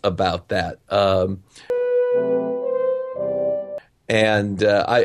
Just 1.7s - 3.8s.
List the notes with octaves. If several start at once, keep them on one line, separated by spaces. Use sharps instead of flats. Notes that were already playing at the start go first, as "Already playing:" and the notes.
Already playing: B4
C3 F#3 A3 C4
C5
E2 C3 G3 D5